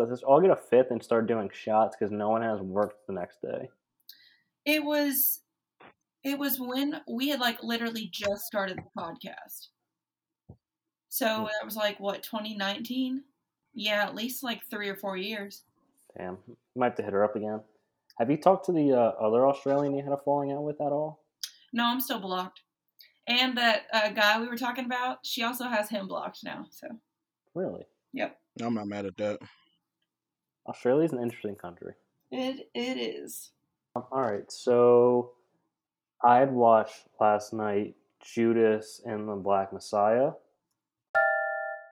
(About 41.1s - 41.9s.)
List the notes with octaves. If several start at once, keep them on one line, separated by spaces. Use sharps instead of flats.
D#5 E5 G5 F6 A6